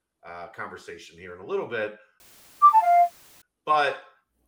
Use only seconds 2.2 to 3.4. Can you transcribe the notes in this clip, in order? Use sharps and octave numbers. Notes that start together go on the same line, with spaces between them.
D6
A5
F5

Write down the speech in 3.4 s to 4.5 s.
but